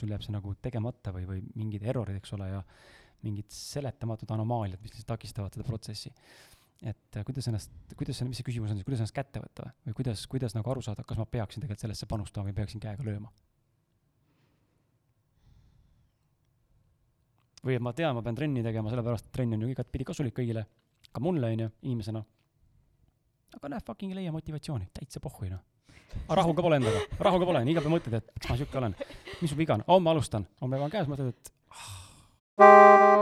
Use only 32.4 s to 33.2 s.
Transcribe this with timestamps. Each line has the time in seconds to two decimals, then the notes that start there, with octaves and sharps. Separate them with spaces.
32.59 G#3 G4
32.99 G#3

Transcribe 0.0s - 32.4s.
sul jääb see nagu tegemata või, või mingid errorid, eks ole, ja mingid seletamatud anomaaliad, mis lihtsalt takistavad seda protsessi. et äh, kuidas ennast, kuidas, mis see küsimus on siis, kuidas ennast kätte võtta või kuidas, kuidas nagu aru saada, kas ma peaksin tegelikult sellesse panustama või peaksin käega lööma? või et ma tean, ma pean trenni tegema, sellepärast et trenn on ju igatpidi kasulik kõigile, ka mulle, on ju, inimesena aga näe, fucking ei leia motivatsiooni, täitsa pohhui noh. aga rahuga pole endaga, rahuga pole, iga päev mõtled, et miks ma sihuke olen, mis mu viga on, homme alustan, homme on käes, mõtled, et ah,